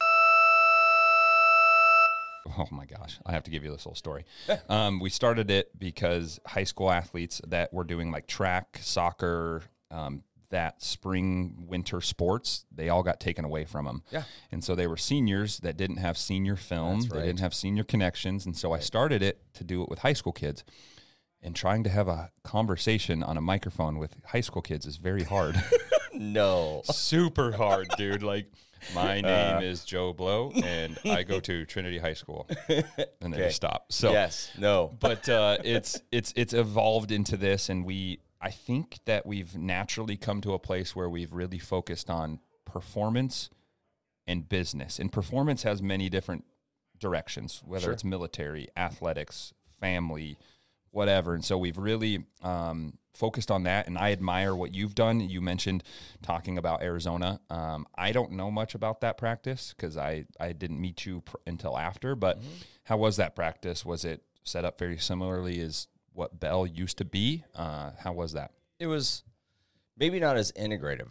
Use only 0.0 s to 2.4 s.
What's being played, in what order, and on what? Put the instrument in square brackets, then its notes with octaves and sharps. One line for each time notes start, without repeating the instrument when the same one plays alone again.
[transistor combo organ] E5 E6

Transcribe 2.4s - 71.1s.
Oh my gosh, I have to give you this whole story. um, we started it because high school athletes that were doing like track, soccer, um, that spring, winter sports, they all got taken away from them. Yeah. And so they were seniors that didn't have senior film. That's They didn't have senior connections, and so I started it to do it with high school kids. And trying to have a conversation on a microphone with high school kids is very hard. No. super hard, dude. Like, my name is Joe Blow, and I go to Trinity High School, and they just stop. So, yes. No. but uh, it's it's it's evolved into this, and we I think that we've naturally come to a place where we've really focused on performance and business, and performance has many different directions, whether it's military, athletics, family, whatever. And so we've really um, focused on that. And I admire what you've done. You mentioned talking about Arizona. Um, I don't know much about that practice because I, I didn't meet you pr- until after. But how was that practice? Was it set up very similarly as what Bell used to be? Uh, how was that? it was maybe not as integrative.